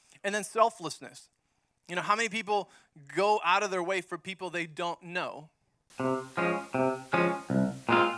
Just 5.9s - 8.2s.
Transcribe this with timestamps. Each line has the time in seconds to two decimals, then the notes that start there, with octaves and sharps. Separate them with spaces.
6.00 C3
6.37 F3 G#3 C#4
6.74 C3
7.13 F3 G#3 C#4
7.50 C2
7.89 A#2 G#3 C4 F4